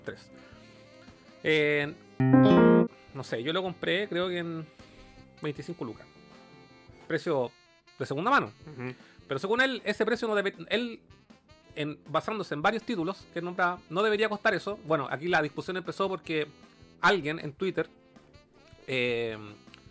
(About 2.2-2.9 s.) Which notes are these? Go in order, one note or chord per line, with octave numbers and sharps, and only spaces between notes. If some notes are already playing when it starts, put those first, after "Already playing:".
Already playing: C3
C4
G#3
F3
A#3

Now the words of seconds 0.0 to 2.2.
3. Eh,